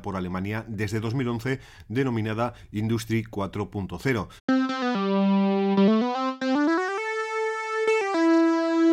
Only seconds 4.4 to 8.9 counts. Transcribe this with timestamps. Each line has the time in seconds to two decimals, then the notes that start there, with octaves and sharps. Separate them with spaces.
4.48 C4
4.69 C4
4.82 B3
4.95 G3
5.77 G3
5.88 A3
6.01 B3
6.15 C4
6.41 C4
6.55 D4
6.67 E4
6.78 F#4
6.88 G4
6.98 A4
7.87 A4
8.01 G4
8.14 E4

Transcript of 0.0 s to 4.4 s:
por Alemania desde 2011 denominada Industry 4.0,